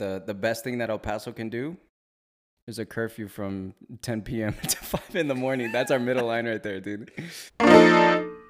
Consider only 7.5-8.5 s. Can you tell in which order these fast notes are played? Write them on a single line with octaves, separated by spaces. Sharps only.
A#3 D4 F3 D#4 A4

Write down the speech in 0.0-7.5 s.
The the best thing that El Paso can do is a curfew from 10 p.m. to 5 in the morning. That's our middle line right there, dude.